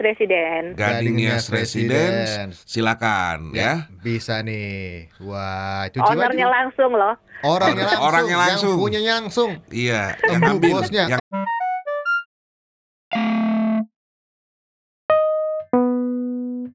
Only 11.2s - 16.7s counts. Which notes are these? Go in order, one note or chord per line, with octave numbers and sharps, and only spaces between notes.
G3
A#5
F#5
D5
F6
A3 F5
D#5
B3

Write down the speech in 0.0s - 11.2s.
Residen Gading Nias Residence. Residence. Silakan ya. Bisa nih. Wah, cuci ownernya langsung loh Orangnya langsung. Orangnya langsung. Yang punyanya langsung. Iya, yang Embu ngambil, bosnya, yang